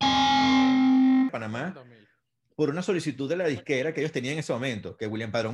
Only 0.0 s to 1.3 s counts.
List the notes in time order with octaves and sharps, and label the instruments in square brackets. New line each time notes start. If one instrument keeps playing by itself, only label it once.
[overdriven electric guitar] C4 G#5